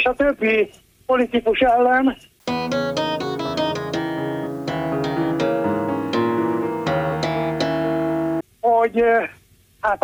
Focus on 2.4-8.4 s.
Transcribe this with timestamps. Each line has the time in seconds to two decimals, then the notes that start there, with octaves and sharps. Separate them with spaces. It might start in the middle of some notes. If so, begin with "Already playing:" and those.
2.47 E2 B3
2.71 C#3 C#4
2.96 A#3 D#4
3.20 C#3 F#4
3.39 E4
3.45 E2
3.57 D#4
3.70 C#3
3.75 G#3
3.93 D#3 E3
4.18 C#3
4.43 C#3
4.67 D#2 E3
4.92 C#3
5.04 D#3
5.16 E3
5.40 C#3 A#3
5.64 G#2
5.89 C#4
6.13 A#2 A#3
6.37 E3
6.62 A#3
6.86 D#2 C#3
7.12 A#3
7.23 E3
7.35 A#3
7.59 E3 C#4
7.84 A#3
8.09 A#3